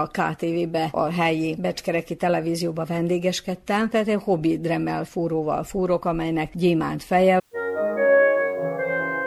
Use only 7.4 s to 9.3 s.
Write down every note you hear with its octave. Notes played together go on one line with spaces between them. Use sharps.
F#2 A#4
D#3 G#3 D#5
F#2 C#5
D#3 G#3
F#2
C#3 E3
F#2 C5
C#3 E3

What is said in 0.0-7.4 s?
a KTV-be, a helyi becskereki televízióba vendégeskedtem, tehát egy hobby Dremel fúróval fúrok, amelynek gyémánt feje